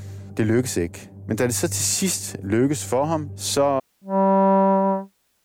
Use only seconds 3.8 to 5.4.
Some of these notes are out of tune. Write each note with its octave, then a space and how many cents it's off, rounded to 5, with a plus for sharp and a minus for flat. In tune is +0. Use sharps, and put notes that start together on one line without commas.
G3 -20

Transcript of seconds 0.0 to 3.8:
Det lykkes ikke. Men da det så til sidst lykkes for ham, så